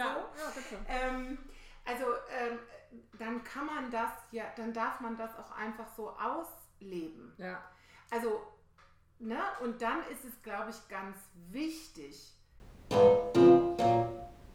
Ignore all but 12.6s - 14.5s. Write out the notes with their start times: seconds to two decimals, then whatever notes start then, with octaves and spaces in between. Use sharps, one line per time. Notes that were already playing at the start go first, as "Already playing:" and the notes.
12.91 G2 E3 G#3 B3 D#4
13.34 E2 C#3 F3 G#3 C4
13.79 A#2 F#3 A#3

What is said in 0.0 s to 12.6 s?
Ja, ja bitte. Ähm, also ähm, dann kann man das ja, dann darf man das auch einfach so ausleben. Ja. Also, ne, und dann ist es, glaube ich, ganz wichtig,